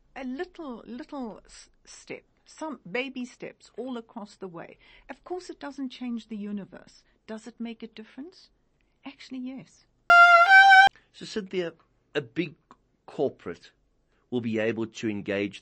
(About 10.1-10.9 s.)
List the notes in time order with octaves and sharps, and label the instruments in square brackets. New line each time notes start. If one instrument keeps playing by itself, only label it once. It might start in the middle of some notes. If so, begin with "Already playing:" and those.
Already playing: [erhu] F5
G5